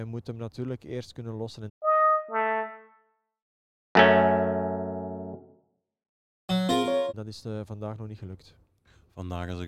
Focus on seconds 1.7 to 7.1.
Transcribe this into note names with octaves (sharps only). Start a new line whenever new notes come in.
D#5
A3
F#2 A3 C#4
F#3
C4 F4 G#4 A#4
C#5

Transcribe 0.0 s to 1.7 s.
moet hem natuurlijk eerst kunnen lossen en